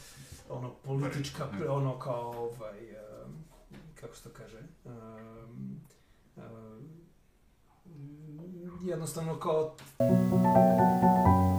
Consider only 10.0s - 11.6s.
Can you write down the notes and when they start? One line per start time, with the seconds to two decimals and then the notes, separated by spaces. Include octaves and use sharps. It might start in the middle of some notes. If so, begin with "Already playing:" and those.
Already playing: B2 C#5 E5
10.09 F#3
10.32 F#3
10.44 A5
10.55 F#3 E5 G5
10.70 G5
10.78 F#3 F#5 A5
11.02 F#3 F#5 A5
11.16 A5
11.25 F#2 G5 B5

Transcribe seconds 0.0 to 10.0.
ono politička pre, ono kao ovaj um, kako se to kaže um, um, jednostavno kao